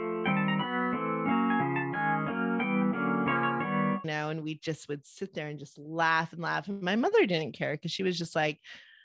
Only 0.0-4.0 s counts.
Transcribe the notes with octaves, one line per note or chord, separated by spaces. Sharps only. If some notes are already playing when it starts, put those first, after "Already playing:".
Already playing: F3 A3
D#3 G3 C4 G5
A5
A#5
F#3 B3 B5
E3 A3 C4
F#3 A#3 C#4
G#5
C#3 F3
A5
D#3 G#3 C#4 G#5
F#3 A#3 C#4
E3 G3 B3 G5
D3 F#3 A#3 C#4
C#3 F3 A#3 C#4 C#5
C#5
D#3 G3 B3 C#5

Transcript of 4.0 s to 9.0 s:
know, and we just would sit there and just laugh and laugh. And my mother didn't care because she was just like,